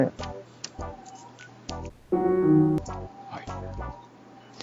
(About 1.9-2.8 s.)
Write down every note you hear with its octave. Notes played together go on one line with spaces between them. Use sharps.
F#3 F#4
D#3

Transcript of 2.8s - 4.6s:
い。